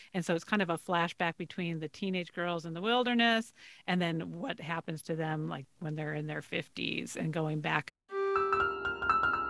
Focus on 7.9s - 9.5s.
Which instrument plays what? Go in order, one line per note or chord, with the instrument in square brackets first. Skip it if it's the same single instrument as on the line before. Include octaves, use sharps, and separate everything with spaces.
[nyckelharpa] G4
[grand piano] E6
E6
F6
F6
F6
E6
F6
E6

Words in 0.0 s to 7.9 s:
And so it's kind of a flashback between the teenage girls in the wilderness and then what happens to them like when they're in their 50s and going back